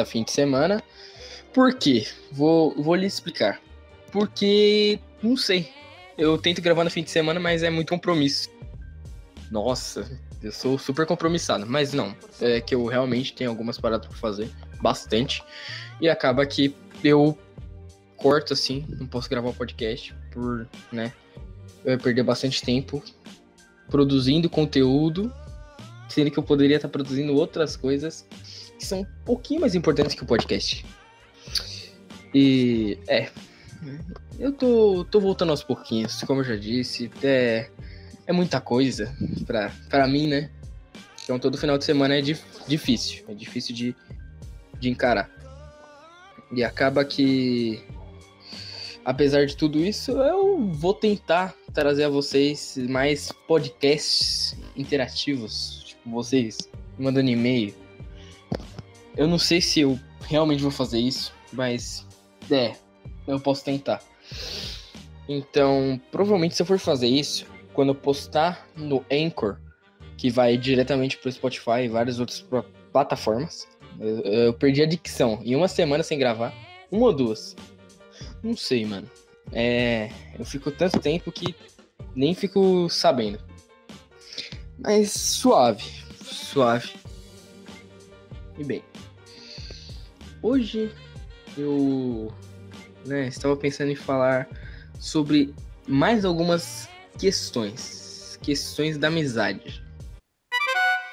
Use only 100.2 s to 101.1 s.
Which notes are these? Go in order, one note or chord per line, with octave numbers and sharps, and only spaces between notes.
B5
D6
C5
F#5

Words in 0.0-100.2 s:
fim de semana. Por quê? Vou, vou lhe explicar. Porque, não sei, eu tento gravar no fim de semana, mas é muito compromisso. Nossa, eu sou super compromissado, mas não, é que eu realmente tenho algumas paradas para fazer, bastante, e acaba que eu corto assim, não posso gravar o podcast por, né, eu ia perder bastante tempo produzindo conteúdo, sendo que eu poderia estar produzindo outras coisas que são um pouquinho mais importantes que o podcast. E é, eu tô, tô voltando aos pouquinhos, como eu já disse, é, é muita coisa pra, mim, né? Então todo final de semana é dif, difícil, é difícil de, de encarar. E acaba que apesar de tudo isso, eu vou tentar trazer a vocês mais podcasts interativos, tipo vocês mandando e-mail. Eu não sei se eu realmente vou fazer isso, mas é, eu posso tentar. Então, provavelmente se eu for fazer isso, quando eu postar no Anchor, que vai diretamente pro Spotify e várias outras plataformas, eu, eu perdi a dicção. Em uma semana sem gravar, uma ou duas. Não sei, mano. É, eu fico tanto tempo que nem fico sabendo. Mas suave, suave. E bem, hoje eu né, estava pensando em falar sobre mais algumas questões, questões da amizade.